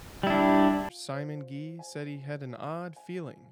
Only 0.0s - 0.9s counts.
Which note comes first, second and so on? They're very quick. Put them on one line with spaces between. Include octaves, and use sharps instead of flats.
G3 E4 D4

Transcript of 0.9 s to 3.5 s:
Simon Gee, said he had an odd feeling